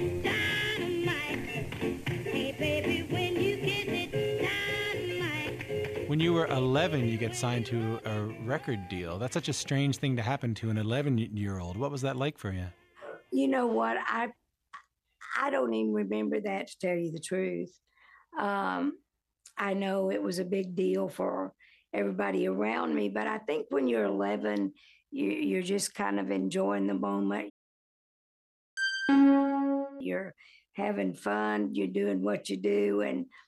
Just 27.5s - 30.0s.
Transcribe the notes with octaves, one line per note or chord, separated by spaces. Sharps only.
G6
C#4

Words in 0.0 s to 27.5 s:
Dynamite. Hey, baby, when you kiss it, dynamite. When you were 11, you get signed to a record deal. That's such a strange thing to happen to an 11 year old. What was that like for you? You know what? I I don't even remember that to tell you the truth. Um, I know it was a big deal for everybody around me, but I think when you're 11, you, you're just kind of enjoying the moment.